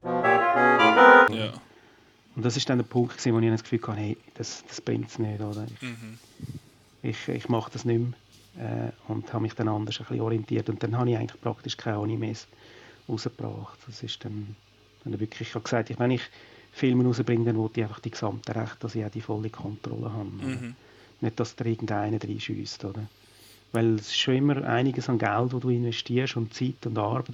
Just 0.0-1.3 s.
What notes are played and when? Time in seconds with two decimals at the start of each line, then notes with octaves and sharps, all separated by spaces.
0.04 B2 F3
0.23 A#2 G4 C#5 E5
0.41 F4
0.55 B2 C#4 G#4
0.79 A2 F4 B5 D6 F6
0.96 G#3 B3 C4 A#4 B4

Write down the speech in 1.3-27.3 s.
Oder? Ja. Und das ist dann der Punkt, gewesen, wo ich das Gefühl hatte, hey, das, das bringt es nicht. Oder? Ich, mhm. ich, ich mache das nicht mehr. Äh, und habe mich dann anders ein bisschen orientiert. Und dann habe ich eigentlich praktisch keine Animes rausgebracht. Das ist dann, dann wirklich, ich habe gesagt, ich, wenn ich Filme rausbringe, dann wollte ich einfach die gesamte Rechte, dass ich auch die volle Kontrolle habe. Mhm. Nicht, dass da irgendeiner reinschießt, oder? Weil es ist schon immer einiges an Geld, das du investierst und Zeit und Arbeit